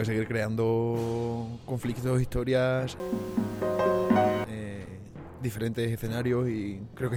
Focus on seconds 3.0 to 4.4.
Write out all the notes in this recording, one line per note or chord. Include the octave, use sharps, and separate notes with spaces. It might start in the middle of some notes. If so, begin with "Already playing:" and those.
Already playing: F#3 C5
G#2
G#2
F#3 C5 D#5
C5 D#5
F#3
G#2
D#5 F#5